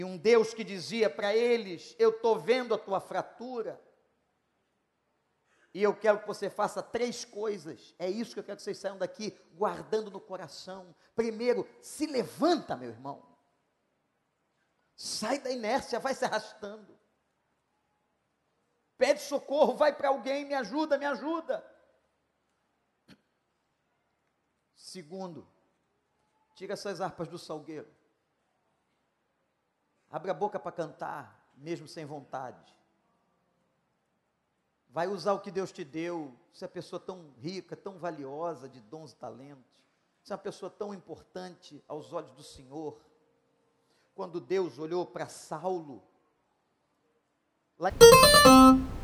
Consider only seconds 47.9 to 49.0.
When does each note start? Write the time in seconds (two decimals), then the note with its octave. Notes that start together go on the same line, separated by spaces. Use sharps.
48.01 A#4
48.12 C5
48.23 D5
48.34 D5
48.45 C4